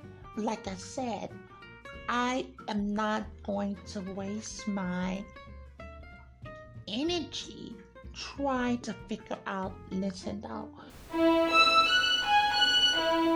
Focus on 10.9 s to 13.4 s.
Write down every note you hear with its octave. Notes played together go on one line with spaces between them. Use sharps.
E4
E6
F#6
G#5
F#6
E4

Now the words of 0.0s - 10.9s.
like I said, I am not going to waste my energy trying to figure out Nintendo